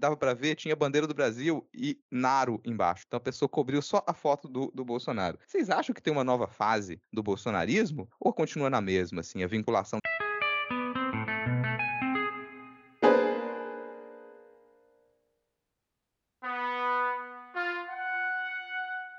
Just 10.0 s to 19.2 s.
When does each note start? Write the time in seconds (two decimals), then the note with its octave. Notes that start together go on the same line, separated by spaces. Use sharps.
10.05 E5
10.20 G#4
10.42 D5
10.70 B3
10.95 C4
11.13 A2
11.28 A3
11.46 B2
11.64 A3
11.79 G#5
12.02 C4
12.15 G#4
13.02 A#3 D4 G#4 B4 C5 G#5
16.43 B3
17.54 F4
17.90 F#5